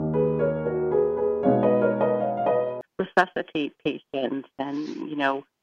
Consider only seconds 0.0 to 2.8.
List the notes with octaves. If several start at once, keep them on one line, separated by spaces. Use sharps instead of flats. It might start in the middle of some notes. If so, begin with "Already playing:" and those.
Already playing: D#2 D#3 A#3 D#4
G#4 B4
A#4 C#5
F#4 A#4
G#4 B4
G#4 B4
B2 G#3 B3 D#4 C#5 F5
B4 D#5
A#4 C#5
B4 D#5
C#5 F5
F5
B4 D#5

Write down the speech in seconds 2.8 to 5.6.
resuscitate patients and you know